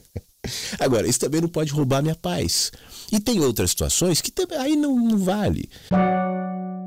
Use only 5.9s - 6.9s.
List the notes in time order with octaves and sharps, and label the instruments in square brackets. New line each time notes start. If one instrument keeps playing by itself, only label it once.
[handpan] F#3 D5 F#5